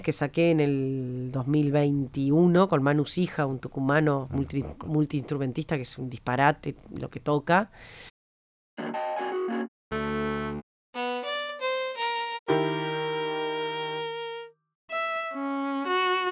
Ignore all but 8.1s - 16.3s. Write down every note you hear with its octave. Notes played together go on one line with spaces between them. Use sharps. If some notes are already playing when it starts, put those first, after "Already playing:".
D#3 E3 F#3 G3 A#3 D4
D#5 G5 A5
C4 F#4 D5 F#5 G#5
F#4 G#4
A#3 C#4 D4 F4 F#4 G#4
D2 A3
B3
D5
C5
A#4
D#3 E4 G4 A#4
E5
C#4
F#4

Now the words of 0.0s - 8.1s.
que saqué en el 2021 con Manu Sija, un tucumano multi- multiinstrumentista que es un disparate lo que toca.